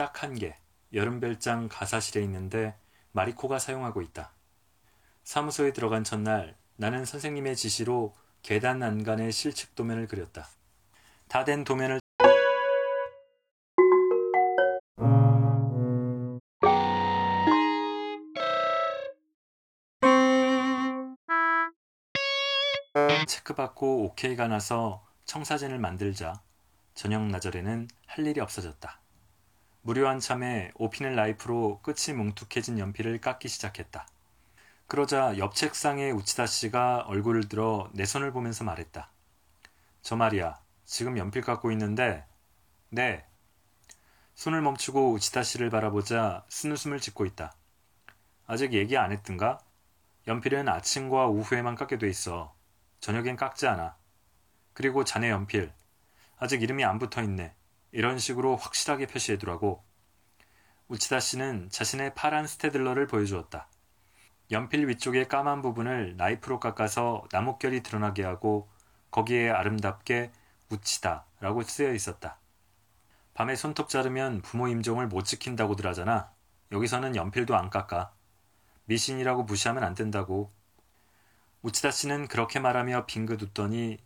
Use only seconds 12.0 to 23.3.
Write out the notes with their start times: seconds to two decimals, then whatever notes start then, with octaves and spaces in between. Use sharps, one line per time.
12.20 B4 C#5
13.78 F#4
13.92 F#4
14.11 A#4
14.34 F#5
14.58 C#5
14.98 A#2 C#3
15.71 B2
16.63 F#2 B3 G#4 G5 A#5
17.47 D#4 G#4 C6
18.37 C5 C#5 E5
20.03 C4 C5 C#6
21.30 E4
22.16 C#5
22.95 D3
23.09 D#3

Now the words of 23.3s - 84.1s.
체크받고 오케이가 나서 청사진을 만들자 저녁 나절에는 할 일이 없어졌다. 무료한 참에 오피넬 라이프로 끝이 뭉툭해진 연필을 깎기 시작했다. 그러자 옆 책상에 우치다 씨가 얼굴을 들어 내 손을 보면서 말했다. 저 말이야, 지금 연필 깎고 있는데, 네. 손을 멈추고 우치다 씨를 바라보자 쓴웃음을 짓고 있다. 아직 얘기 안 했던가? 연필은 아침과 오후에만 깎게 돼 있어. 저녁엔 깎지 않아. 그리고 자네 연필, 아직 이름이 안 붙어 있네. 이런 식으로 확실하게 표시해두라고. 우치다 씨는 자신의 파란 스테들러를 보여주었다. 연필 위쪽의 까만 부분을 나이프로 깎아서 나뭇결이 드러나게 하고 거기에 아름답게 우치다 라고 쓰여 있었다. 밤에 손톱 자르면 부모 임종을 못 지킨다고들 하잖아. 여기서는 연필도 안 깎아. 미신이라고 무시하면 안 된다고. 우치다 씨는 그렇게 말하며 빙긋 웃더니